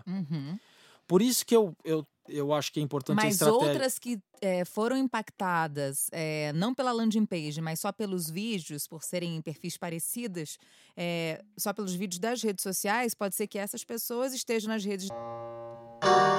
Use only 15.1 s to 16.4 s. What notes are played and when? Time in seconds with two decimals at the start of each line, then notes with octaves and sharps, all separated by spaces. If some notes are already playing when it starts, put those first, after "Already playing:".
Already playing: A#2
16.02 D#3 G3 A#3 F#4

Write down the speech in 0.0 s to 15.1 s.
Uhum. Por isso que eu, eu eu acho que é importante a Mas estratégia. outras que é, foram impactadas, é, não pela landing page, mas só pelos vídeos, por serem em perfis parecidas, é, só pelos vídeos das redes sociais, pode ser que essas pessoas estejam nas redes